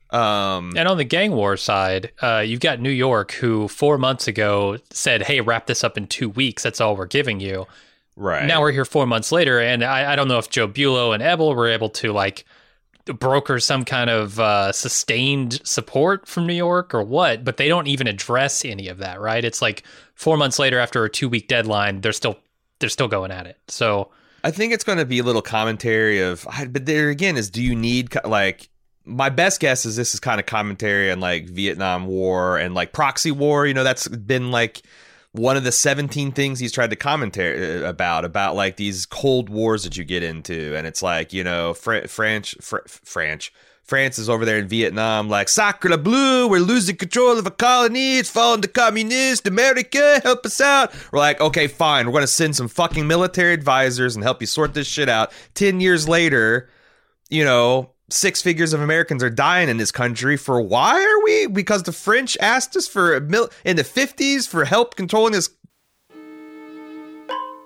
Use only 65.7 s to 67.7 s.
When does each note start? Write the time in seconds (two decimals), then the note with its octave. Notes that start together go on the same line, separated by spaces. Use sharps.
66.11 D#4 A4
67.29 C5 B5 C6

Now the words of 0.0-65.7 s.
Um, and on the gang war side, uh, you've got New York, who four months ago said, "Hey, wrap this up in two weeks. That's all we're giving you." Right. Now we're here four months later, and I, I don't know if Joe Bulo and Ebal were able to like broker some kind of uh, sustained support from New York or what, but they don't even address any of that, right? It's like four months later after a two week deadline, they're still they're still going at it. So I think it's going to be a little commentary of, but there again is, do you need like my best guess is this is kind of commentary on like Vietnam War and like proxy war. You know, that's been like one of the 17 things he's tried to commentary uh, about about like these cold wars that you get into and it's like you know French French French France is over there in Vietnam, like Sacre Bleu, we're losing control of a colony, it's falling to communist America, help us out. We're like, okay, fine, we're gonna send some fucking military advisors and help you sort this shit out. Ten years later, you know, six figures of Americans are dying in this country for why are we? Because the French asked us for a mil- in the 50s for help controlling this